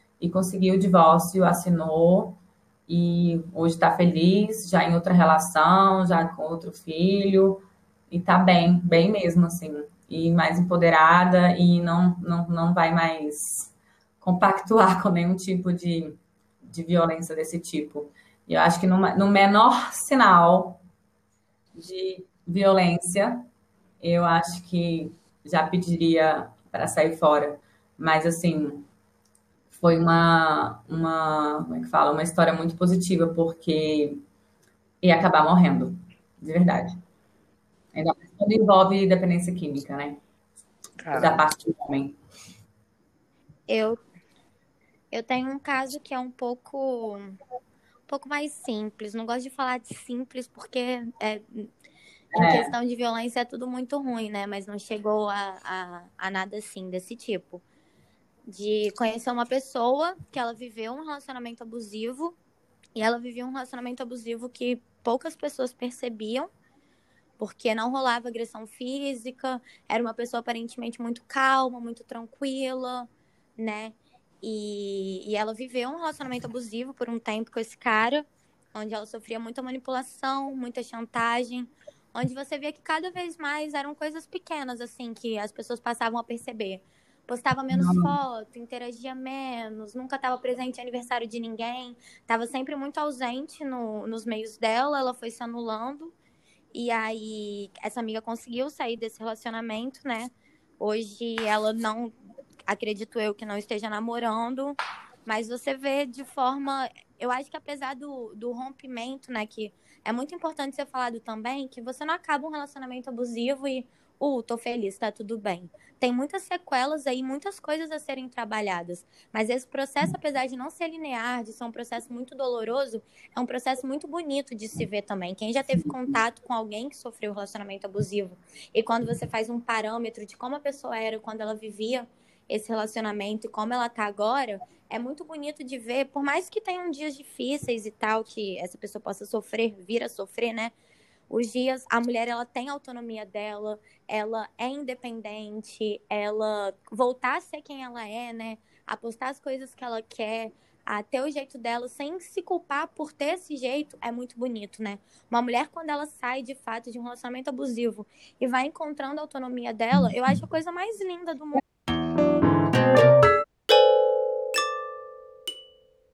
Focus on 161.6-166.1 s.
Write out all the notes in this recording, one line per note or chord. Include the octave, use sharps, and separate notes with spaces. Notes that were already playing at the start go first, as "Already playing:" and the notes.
E2 G7
F#3 D4
G#2 D3 E3
B2 G#3 C4
C3 A#4 D5
G#4 E6 B6
A4 B4 C5 D5 G#5
D6 A6 E7
F#7